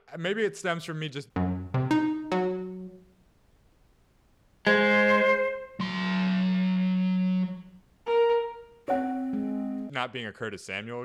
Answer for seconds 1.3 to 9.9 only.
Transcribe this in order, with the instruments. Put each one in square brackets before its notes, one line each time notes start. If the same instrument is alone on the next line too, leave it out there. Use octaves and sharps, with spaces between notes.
[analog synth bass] F#2
C3
D#4
F#3
[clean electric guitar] G#3 [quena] C5
[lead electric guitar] F#3 C6
[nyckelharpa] A#4
[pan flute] C4 [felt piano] C#5 F#5
[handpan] G#3